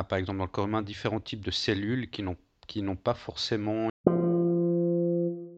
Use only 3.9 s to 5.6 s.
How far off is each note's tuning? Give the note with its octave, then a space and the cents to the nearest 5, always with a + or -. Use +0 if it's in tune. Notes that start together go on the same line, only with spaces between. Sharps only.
F3 -25